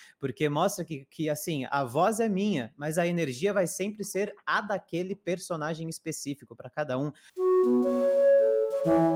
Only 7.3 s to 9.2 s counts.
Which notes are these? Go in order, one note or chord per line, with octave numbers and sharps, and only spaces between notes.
F#4
B3
C#5
A4
C#5
E3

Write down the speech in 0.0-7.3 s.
porque mostra que, que assim a voz é minha, mas a energia vai sempre ser a daquele personagem específico. Para cada um